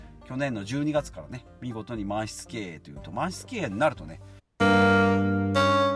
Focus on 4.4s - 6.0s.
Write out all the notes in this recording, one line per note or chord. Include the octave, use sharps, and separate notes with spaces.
G2 A#3
C#4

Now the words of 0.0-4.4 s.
去年の12月からね、見事に満室経営というと、満室経営になるとね、